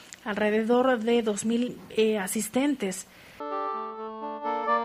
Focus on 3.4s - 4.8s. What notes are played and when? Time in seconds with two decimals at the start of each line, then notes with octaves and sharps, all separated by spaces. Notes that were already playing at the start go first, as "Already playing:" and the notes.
Already playing: D4 A4
3.51 G4
3.74 A3
3.97 A3
4.21 D4
4.44 A#3 A4
4.67 A#3 D5